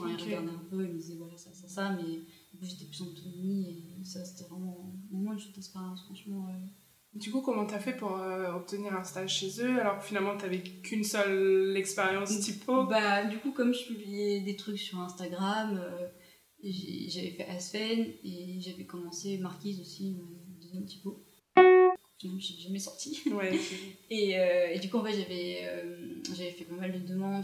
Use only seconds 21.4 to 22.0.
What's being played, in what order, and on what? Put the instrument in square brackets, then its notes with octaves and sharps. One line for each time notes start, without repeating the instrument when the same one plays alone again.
[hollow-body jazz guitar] F#4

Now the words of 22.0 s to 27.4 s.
J'ai jamais sorti. Ouais, Et, euh, et du coup, en fait, j'avais euh, j'avais fait pas mal de demandes.